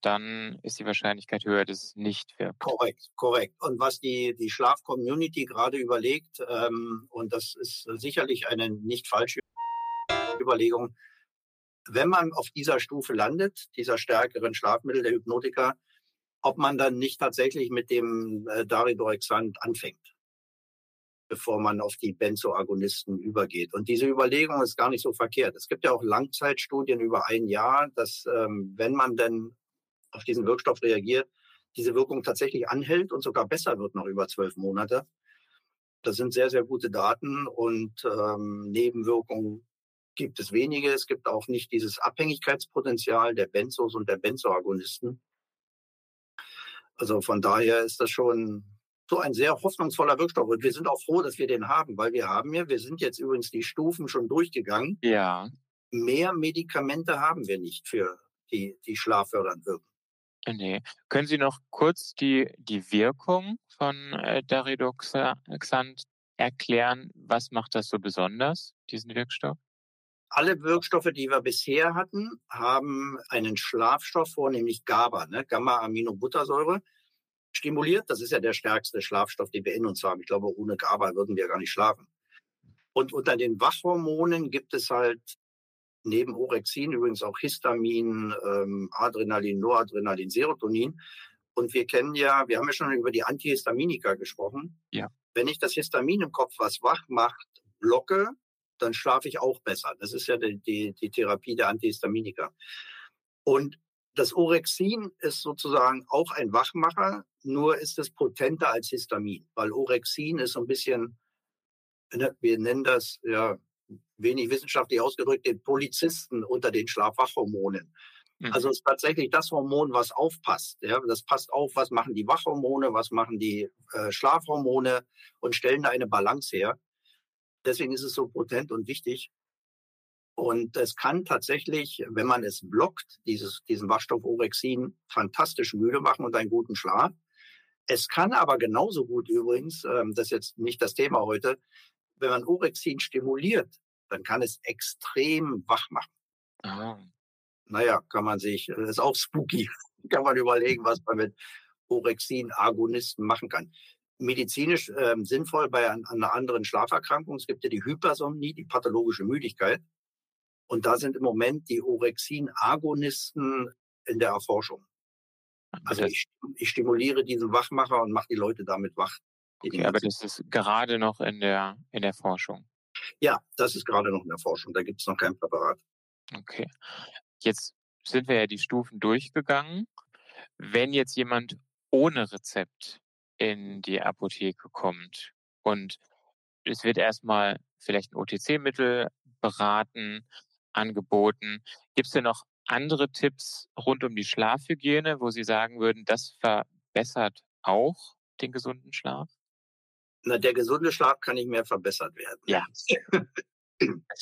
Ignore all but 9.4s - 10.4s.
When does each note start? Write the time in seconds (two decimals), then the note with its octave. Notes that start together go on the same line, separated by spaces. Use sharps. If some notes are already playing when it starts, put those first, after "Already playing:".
9.57 A#5
10.09 E4 F4 G4 D5
10.26 A#4